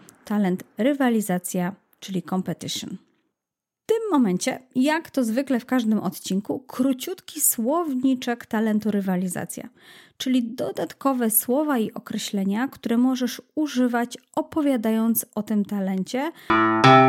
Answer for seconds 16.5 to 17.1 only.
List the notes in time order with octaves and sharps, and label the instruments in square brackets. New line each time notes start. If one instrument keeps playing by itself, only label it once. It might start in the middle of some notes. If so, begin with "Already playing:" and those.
Already playing: [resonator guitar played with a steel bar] A2
C3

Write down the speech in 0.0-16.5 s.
talent rywalizacja, czyli competition. Tym momencie, jak to zwykle w każdym odcinku, króciutki słowniczek talentu rywalizacja, czyli dodatkowe słowa i określenia, które możesz używać opowiadając o tym talencie,